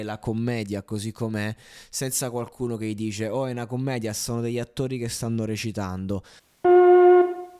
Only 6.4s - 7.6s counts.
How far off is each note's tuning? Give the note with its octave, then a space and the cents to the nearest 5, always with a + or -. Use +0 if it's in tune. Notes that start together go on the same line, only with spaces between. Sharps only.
F4 +45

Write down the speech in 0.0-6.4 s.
la commedia così com'è senza qualcuno che gli dice oh è una commedia sono degli attori che stanno recitando